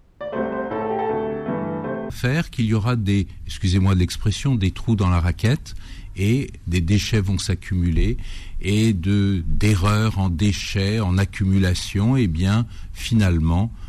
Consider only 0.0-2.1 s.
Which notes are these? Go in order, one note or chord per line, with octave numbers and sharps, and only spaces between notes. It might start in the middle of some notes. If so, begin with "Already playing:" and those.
D5
C2 C3 A3 C5
C5
A2 A3 A4
A4
G4
A4
D2 C3 A3
G2 E3 A3
C3 A3 C5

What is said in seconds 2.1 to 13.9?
faire qu'il y aura des, excusez-moi l'expression, des trous dans la raquette, et des déchets vont s'accumuler, et de d'erreurs en déchets, en accumulation, et eh bien finalement,